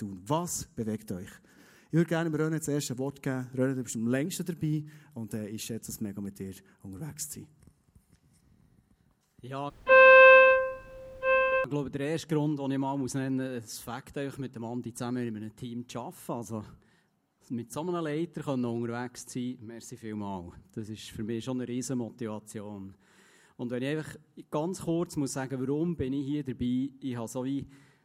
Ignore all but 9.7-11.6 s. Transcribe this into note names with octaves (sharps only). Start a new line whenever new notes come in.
C5
C5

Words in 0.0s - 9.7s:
tun? Was bewegt euch? Ich würde gerne René das erste Wort geben. René, du bist am längsten dabei und äh, ich schätze es mega mit dir unterwegs zu. Ja,